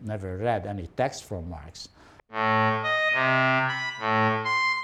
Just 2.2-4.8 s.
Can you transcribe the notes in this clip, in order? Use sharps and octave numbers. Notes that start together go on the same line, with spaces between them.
A2
D#5
C3
B5
A2
C6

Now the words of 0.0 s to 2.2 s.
never read any text from Marx,